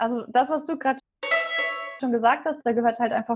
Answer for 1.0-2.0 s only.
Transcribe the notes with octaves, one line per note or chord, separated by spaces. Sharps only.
C#5
E5
C#5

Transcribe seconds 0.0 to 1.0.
also das, was du gerade